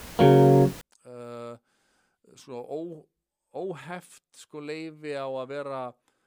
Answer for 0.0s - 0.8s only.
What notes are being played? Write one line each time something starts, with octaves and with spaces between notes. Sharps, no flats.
C#3 F#3 A#3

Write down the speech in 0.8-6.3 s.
uh, svo ó, óheft sko leifi á að vera